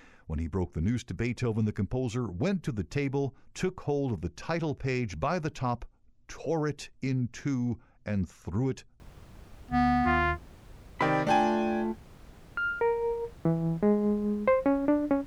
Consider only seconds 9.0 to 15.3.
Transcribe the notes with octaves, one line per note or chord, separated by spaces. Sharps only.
D2 B3
D#2 F4
C3 D#3 D5 G5 B5
A3 D4 F4 G5 G#5
F6
A#4
E3
G#3
C5
C#4
D4
C#4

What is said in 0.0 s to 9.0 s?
when he broke the news to Beethoven, the composer went to the table, took hold of the title page by the top, tore it in two, and threw it